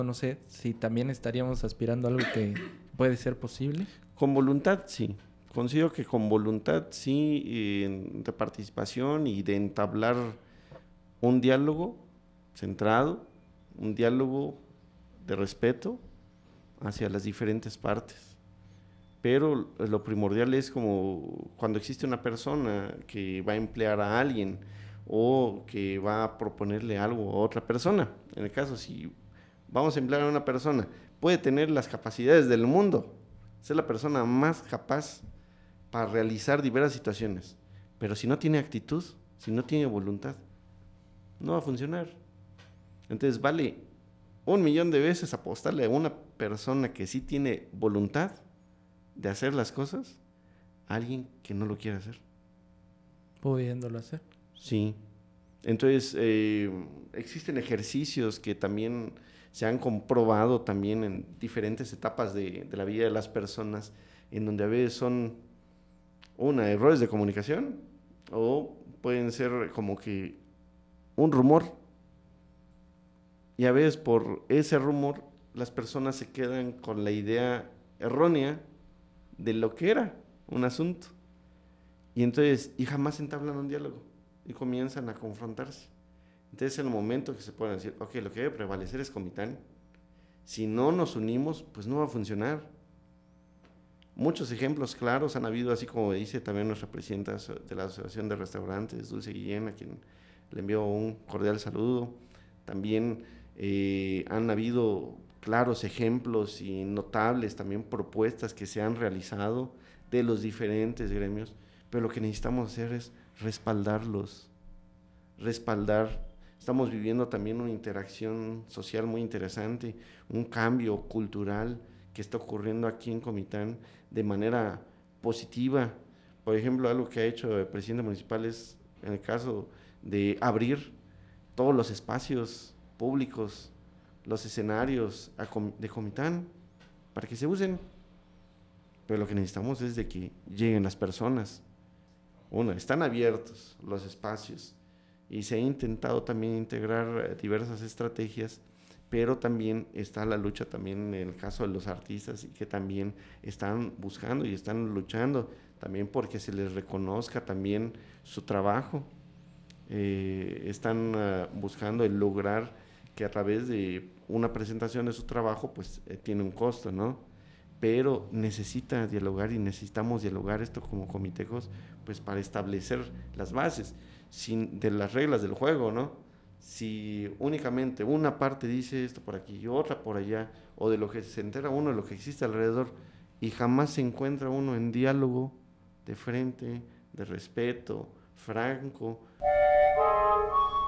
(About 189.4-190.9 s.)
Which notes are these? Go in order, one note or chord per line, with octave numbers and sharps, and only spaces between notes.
D5 F5 F#5
G#4 A4 D#5 C6
C#6